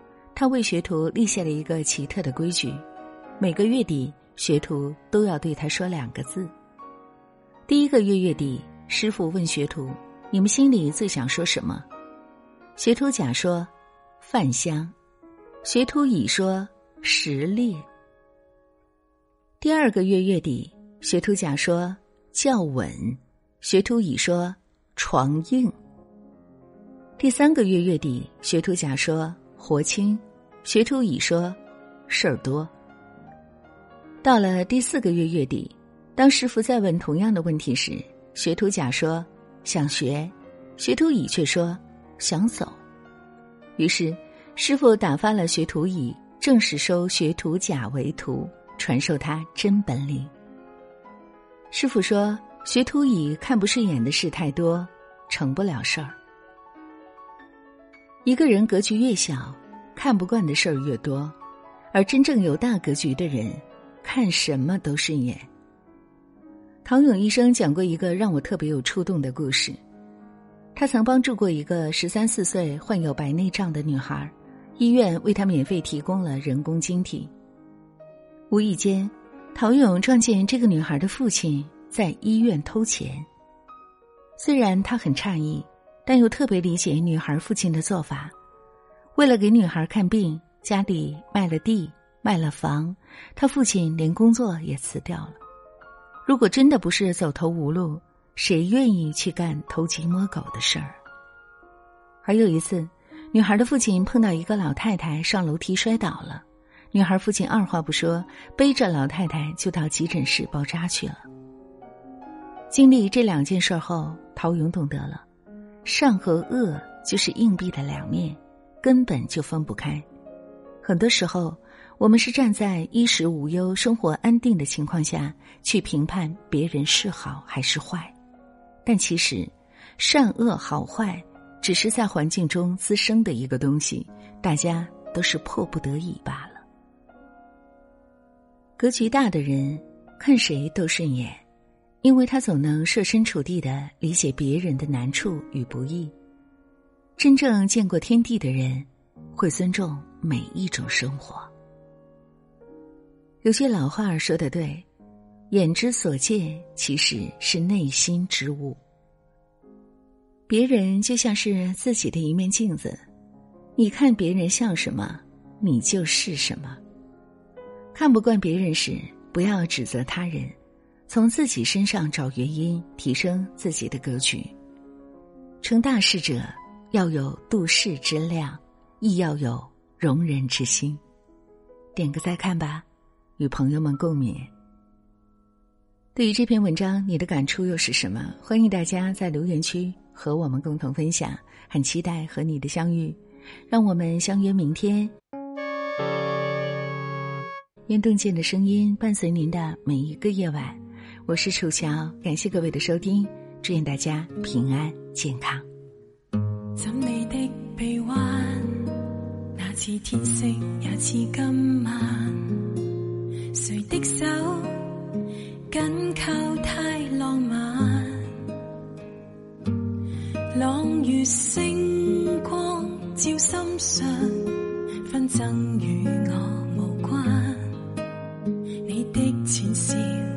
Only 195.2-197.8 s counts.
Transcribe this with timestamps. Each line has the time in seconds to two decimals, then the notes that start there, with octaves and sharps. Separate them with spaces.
195.33 C#4
195.57 C#5 D5 C#6
195.99 C#3 F3 G4 A4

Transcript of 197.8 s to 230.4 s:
愿洞见的声音伴随您的每一个夜晚。我是楚乔，感谢各位的收听，祝愿大家平安健康。怎你的臂弯，那似天色，也似今晚。谁的手紧靠太浪漫，朗月星光照心上，纷争与我无关。你的浅笑，